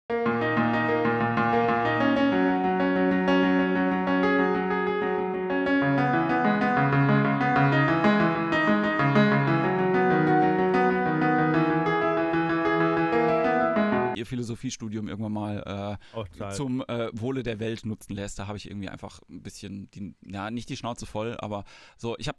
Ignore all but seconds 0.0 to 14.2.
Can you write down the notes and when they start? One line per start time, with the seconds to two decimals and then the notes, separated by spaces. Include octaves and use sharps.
0.10 A#3
0.26 A#2
0.41 D#4
0.57 A#2
0.73 D#4
0.88 A#3
1.05 A#2
1.20 A#2
1.37 A#2
1.53 A#3
1.68 A#2
1.85 D#4
2.00 C#4
2.16 C#4
2.32 F#3
2.48 F#4
2.64 F#3
2.80 C#4
2.96 F#3
3.11 F#3
3.28 C#4
3.43 F#3
3.59 C#4
3.75 F#3
3.91 F#3
4.07 C#4
4.23 G#4
4.39 F#3
4.55 F#3
4.70 G#4
4.87 G#4
5.02 F#3
5.18 F#3
5.34 F#3
5.50 C#4
5.66 C#4
5.82 C#3
5.98 B3
6.13 E3
6.29 B3
6.45 G#3
6.61 B3
6.77 C#3
6.92 C#3
7.09 G#3
7.25 C#3
7.41 B3
7.56 C#3
7.72 D#4
7.88 E3
8.04 G#3
8.20 E3
8.35 E3
8.52 D#4
8.67 G#3
8.84 D#4
8.99 C#3
9.15 G#3
9.32 C#3
9.47 E3
9.63 F#3
9.79 F#3
9.94 B3
10.10 D#3
10.27 F#4
10.42 F#3
10.58 F#3
10.74 B3
10.90 B3
11.06 D#3
11.21 B3
11.38 D#3
11.54 E3
11.70 E3
11.86 G#4
12.01 E4
12.17 E3
12.33 E3
12.49 E3
12.65 G#4
12.80 E3
12.97 E3
13.12 A#3
13.28 E4
13.44 B3
13.60 E4
13.76 G#3
13.92 B2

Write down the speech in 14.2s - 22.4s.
ihr Philosophiestudium irgendwann mal äh, zum äh, Wohle der Welt nutzen lässt. Da habe ich irgendwie einfach ein bisschen die, ja, nicht die Schnauze voll, aber so, ich habe